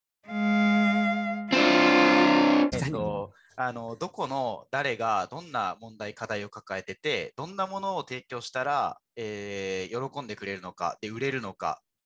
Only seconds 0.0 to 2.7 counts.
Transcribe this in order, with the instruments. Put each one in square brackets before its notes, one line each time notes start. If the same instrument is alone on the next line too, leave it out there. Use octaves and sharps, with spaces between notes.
[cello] G#3 F5
[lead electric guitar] C4 D4 [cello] F4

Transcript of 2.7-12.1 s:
えっと、あの、どこの誰がどんな問題、課題を抱えてて、どんなものを提供したら、えー喜んでくれるのか、で、売れるのか